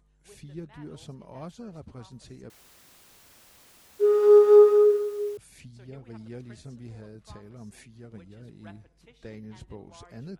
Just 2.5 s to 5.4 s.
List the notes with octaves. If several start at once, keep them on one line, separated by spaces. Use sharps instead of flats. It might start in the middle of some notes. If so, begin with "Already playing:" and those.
G#4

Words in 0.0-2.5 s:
fire dyr, som også repræsenterer